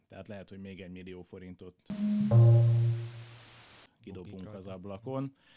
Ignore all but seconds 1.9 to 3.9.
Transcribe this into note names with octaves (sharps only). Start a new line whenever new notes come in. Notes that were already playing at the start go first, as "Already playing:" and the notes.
Already playing: G#3
C3
A#2